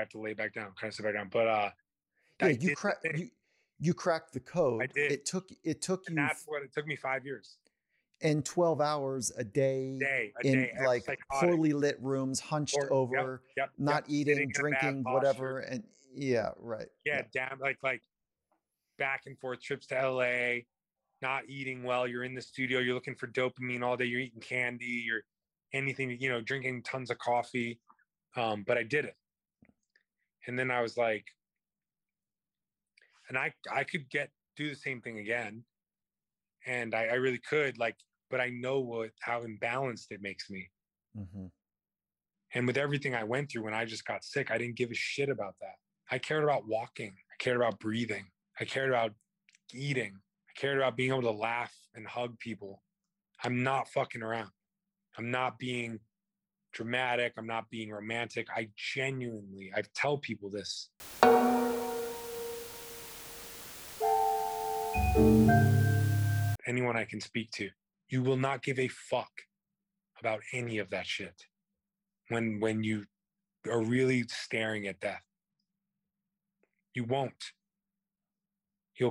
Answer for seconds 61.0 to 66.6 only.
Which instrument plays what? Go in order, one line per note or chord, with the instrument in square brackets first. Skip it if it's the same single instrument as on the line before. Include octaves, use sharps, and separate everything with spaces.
[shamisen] B3 [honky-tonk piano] A#4
[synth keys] A4 F5 G5 A5
C#2 F#2 F#5 D#7
A#2 A3 D#4 G4 A4
G#2 C#3 F5 G6